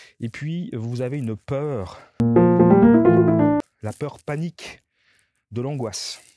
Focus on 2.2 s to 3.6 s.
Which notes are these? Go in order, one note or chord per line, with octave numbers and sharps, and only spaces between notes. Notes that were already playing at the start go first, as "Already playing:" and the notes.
Already playing: A#2
F3
A#2 F3
G3
A#3
E4
A2 E3 F4
F4
E4
D4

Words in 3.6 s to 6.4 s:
la peur panique de l'angoisse.